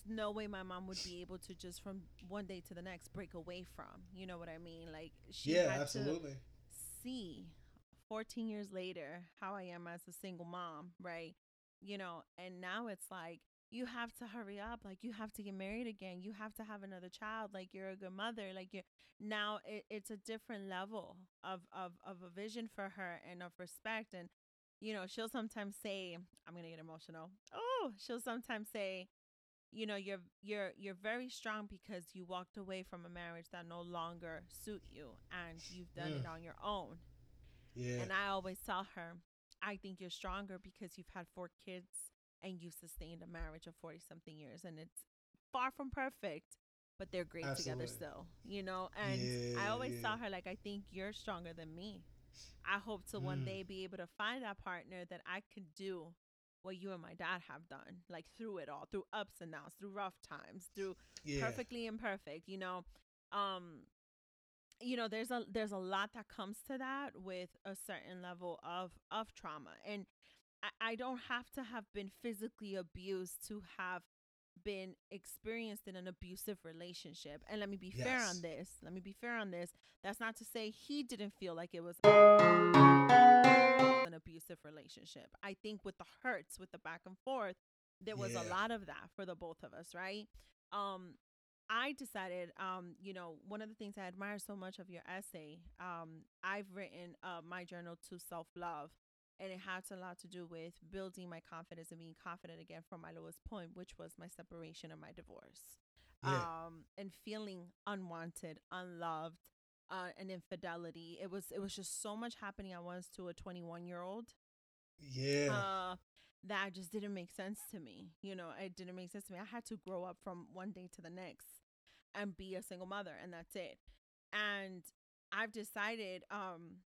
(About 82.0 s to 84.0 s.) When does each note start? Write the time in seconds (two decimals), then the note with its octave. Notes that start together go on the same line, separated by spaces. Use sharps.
82.04 G#3
82.39 F3
82.74 C#3
83.09 B3
83.44 C4
83.79 C4